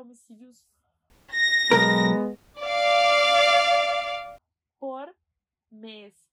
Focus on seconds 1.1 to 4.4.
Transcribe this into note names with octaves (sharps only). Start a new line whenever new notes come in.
A#6
B1 G#3 B3 A#4
D5 F5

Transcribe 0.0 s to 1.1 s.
homicídios